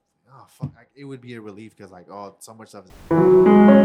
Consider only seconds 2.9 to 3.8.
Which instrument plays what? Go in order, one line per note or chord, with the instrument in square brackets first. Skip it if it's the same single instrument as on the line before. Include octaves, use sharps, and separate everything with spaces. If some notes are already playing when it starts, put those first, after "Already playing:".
[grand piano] E3
F#3
G#3
C#4